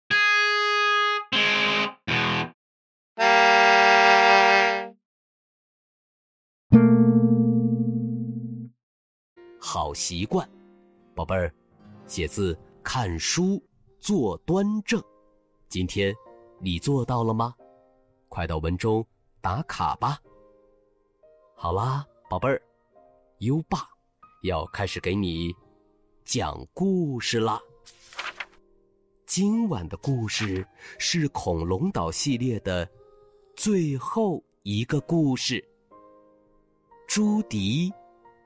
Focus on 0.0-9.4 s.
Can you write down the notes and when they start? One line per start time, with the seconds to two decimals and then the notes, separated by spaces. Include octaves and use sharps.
0.11 G#4
1.33 G#3 C4
2.08 E2 B2
3.20 G3 A#3
6.72 B2 A3 A#3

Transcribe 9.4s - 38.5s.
好习惯，宝贝儿。写字、看书、坐端正，今天你做到了吗？快到文中打卡吧。好啦，宝贝儿，优爸要开始给你讲故事啦。今晚的故事是恐龙岛系列的最后一个故事。朱迪